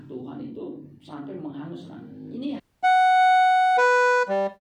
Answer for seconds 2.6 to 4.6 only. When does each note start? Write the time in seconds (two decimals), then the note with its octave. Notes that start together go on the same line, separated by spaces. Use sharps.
2.83 F#5
3.78 B4
4.28 G3